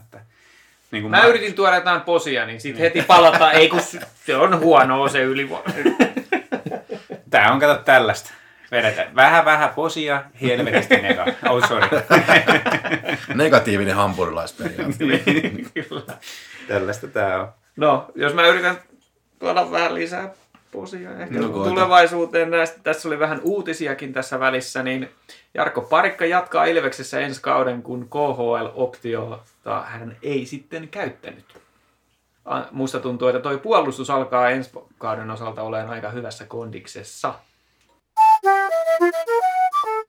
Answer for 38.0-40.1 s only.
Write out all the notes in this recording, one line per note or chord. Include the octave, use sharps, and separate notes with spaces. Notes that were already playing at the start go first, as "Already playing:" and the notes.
A5
G4
E5
E5
F4
E5
A#4
F#5
D6
A4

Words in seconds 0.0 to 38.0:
Että, niin mä, mä yritin tuoda jotain posia, niin sitten heti palata, ei kun se on huonoa se ylivoima. Tää on kato tällaista. Vedetään vähän vähän posia, helvetisti nega. Oh, sorry. Negatiivinen hampurilaisperiaate. niin, kyllä. Tällaista tää on. No, jos mä yritän tuoda vähän lisää posia ehkä no, tulevaisuuteen näistä. Tässä oli vähän uutisiakin tässä välissä, niin Jarkko Parikka jatkaa Ilveksessä ensi kauden, kun KHL-optiota hän ei sitten käyttänyt. Musta tuntuu, että toi puolustus alkaa ensi kauden osalta olemaan aika hyvässä kondiksessa.